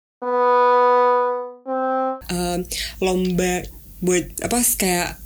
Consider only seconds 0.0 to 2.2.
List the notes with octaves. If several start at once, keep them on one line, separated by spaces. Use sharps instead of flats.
B3
C4